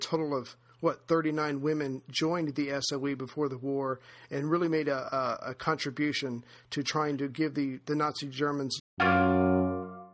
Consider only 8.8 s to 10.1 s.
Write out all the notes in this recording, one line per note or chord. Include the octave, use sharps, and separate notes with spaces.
F#2 F4 D6